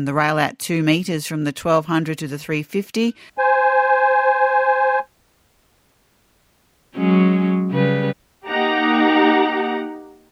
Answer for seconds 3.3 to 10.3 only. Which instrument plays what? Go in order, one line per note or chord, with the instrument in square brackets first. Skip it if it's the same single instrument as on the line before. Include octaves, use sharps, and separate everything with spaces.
[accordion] C5 G#5
[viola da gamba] F#3 G#3 C#4
C#3 G3 B4
[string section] A#3 D#4 G4 F#5 A#5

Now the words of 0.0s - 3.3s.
The rail out 2 metres from the 1200 to the 350.